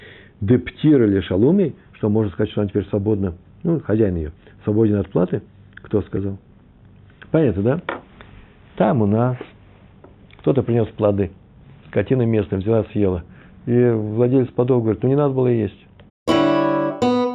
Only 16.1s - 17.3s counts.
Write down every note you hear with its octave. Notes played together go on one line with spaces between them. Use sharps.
D3 G3 E4 C#5
B3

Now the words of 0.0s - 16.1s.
дептира или шалуми, что можно сказать, что она теперь свободна, ну, хозяин ее, свободен от платы, кто сказал? Понятно, да? Там у нас кто-то принес плоды, скотина местная взяла, съела. И владелец плодов говорит, ну не надо было есть.